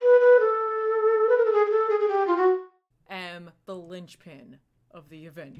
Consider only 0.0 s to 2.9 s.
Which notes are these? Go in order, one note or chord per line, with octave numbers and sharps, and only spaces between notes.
B4
B4
A4
B4
A#4
A4
G#4
G#4
A4
G#4
G#4
G4
F4
F#4